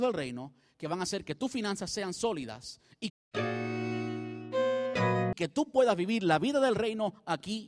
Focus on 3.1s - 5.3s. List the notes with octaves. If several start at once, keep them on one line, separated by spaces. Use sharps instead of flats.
A#2 D#4 F#4 G#4 D5
B3 C5
A#2 F#3 B4 D#5